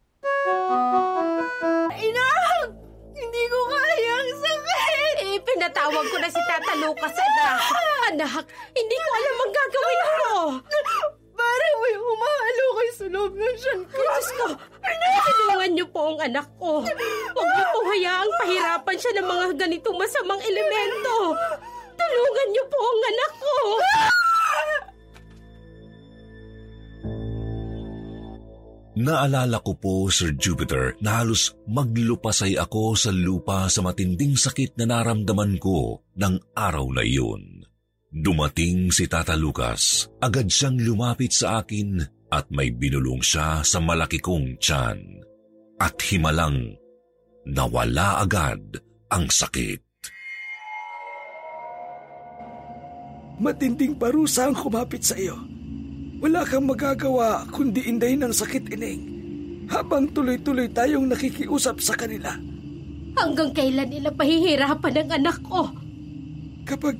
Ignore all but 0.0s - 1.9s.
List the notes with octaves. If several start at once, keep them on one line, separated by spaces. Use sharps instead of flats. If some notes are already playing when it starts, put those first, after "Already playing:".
C#5
F#4
B3
F#4
E4
B4
E4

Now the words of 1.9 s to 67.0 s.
Pinatawag ko na si Tata Lucas, anak. Anak, hindi ko alam ang gagawin ko. Parang may umahalukay sa loob ng tiyan ko. Diyos ko, tulungan niyo po ang anak ko. Huwag niyo po hayaang pahirapan siya ng mga ganitong masamang elemento. Tulungan niyo po ang anak ko. Naalala ko po, Sir Jupiter, na halos maglupasay ako sa lupa sa matinding sakit na naramdaman ko ng araw na iyon. Dumating si Tata Lucas. Agad siyang lumapit sa akin at may binulong siya sa malaki kong tiyan. At himalang nawala agad ang sakit. Matinding parusa ang kumapit sa iyo. Wala kang magagawa kundi indahin ang sakit, Ining. Habang tuloy-tuloy tayong nakikiusap sa kanila. Hanggang kailan nila pahihirapan ang anak ko? Kapag